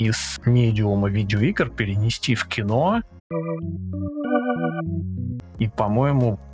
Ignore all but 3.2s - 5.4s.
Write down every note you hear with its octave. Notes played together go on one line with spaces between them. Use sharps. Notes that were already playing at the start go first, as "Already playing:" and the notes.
E3 B4 D5
F#2
D4
B3 D5 F#5
E3
F#2
B2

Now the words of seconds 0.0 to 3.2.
из медиума видеоигр перенести в кино.